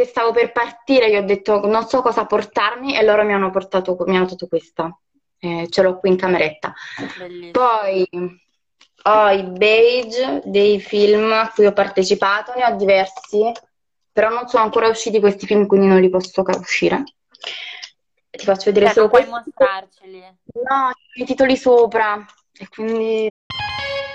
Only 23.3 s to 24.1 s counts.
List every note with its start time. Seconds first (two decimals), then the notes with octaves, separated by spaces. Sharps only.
23.51 C6
23.60 G#5
23.69 C6
23.78 C#5